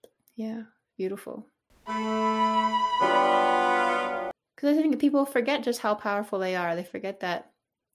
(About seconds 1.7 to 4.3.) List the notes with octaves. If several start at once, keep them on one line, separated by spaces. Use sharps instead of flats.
A3 B5
F#3 G3 B3 D4 F4